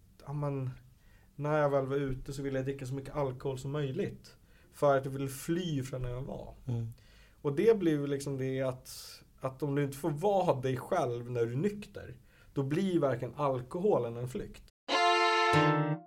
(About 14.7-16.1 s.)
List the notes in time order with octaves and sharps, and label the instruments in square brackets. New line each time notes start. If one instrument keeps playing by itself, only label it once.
[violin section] F4 [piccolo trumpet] A4
[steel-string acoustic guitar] D3 D#3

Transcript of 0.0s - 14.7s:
ja, men, när jag väl var ute så ville jag dricka så mycket alkohol som möjligt. För att jag ville fly från där jag var. Mm. Och det ju liksom det att, att om du inte får vara dig själv när du är nykter då blir verkligen alkoholen en flykt.